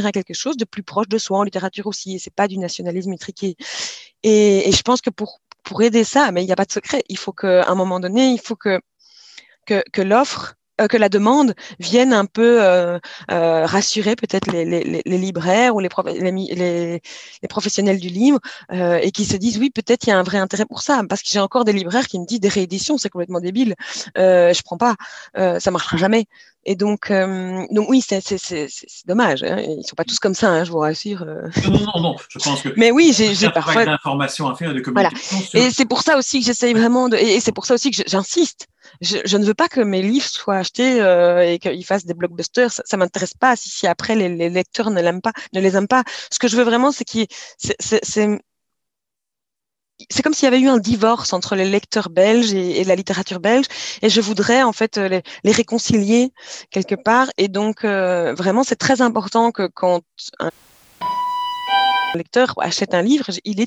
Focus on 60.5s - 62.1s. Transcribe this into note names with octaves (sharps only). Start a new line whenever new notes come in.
B5
G5